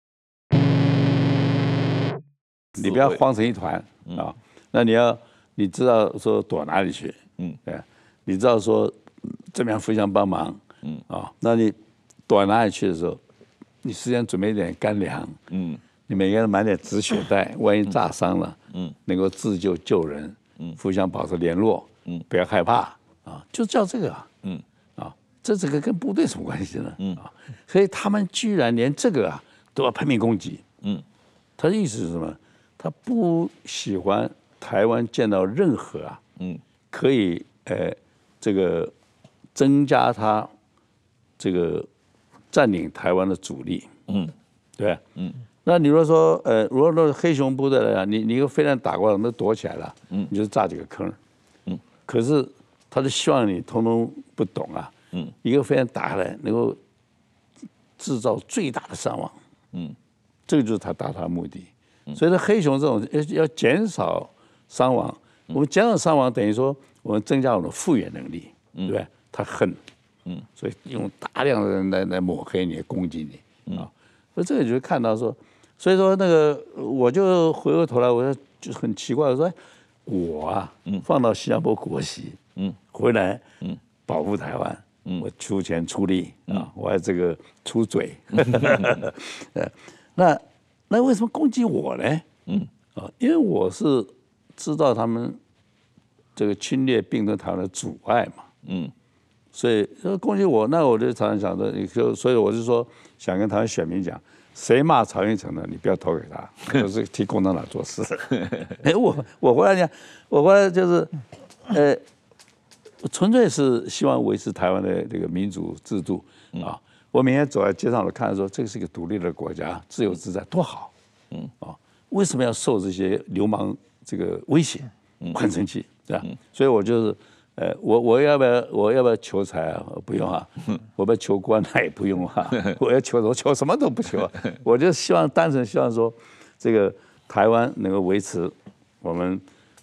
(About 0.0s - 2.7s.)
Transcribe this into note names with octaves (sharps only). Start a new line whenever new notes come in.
A#2 C#3 E3 C#4